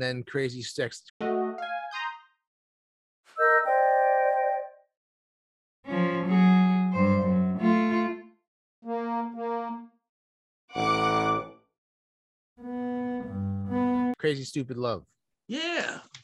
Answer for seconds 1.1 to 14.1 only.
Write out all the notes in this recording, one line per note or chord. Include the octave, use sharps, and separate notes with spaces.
A3 F#4 D#5
F5 G#5
A#5 C6 D#6 G6
A#4 D#5 E6 G6
C5 D5 D#5 G5
F3 C#4
F#3 G#4
G2 C5
F#2
A3 F4
A#3
A#3
A1 F#5 D6
B3
G2
B3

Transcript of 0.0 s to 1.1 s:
then crazy sex,